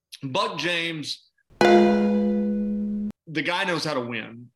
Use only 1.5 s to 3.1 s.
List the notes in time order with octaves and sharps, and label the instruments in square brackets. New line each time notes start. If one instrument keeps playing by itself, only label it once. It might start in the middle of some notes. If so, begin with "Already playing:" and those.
[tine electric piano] G#3 [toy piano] F4 [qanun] B4 [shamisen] F5 G#5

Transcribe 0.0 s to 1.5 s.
Buck James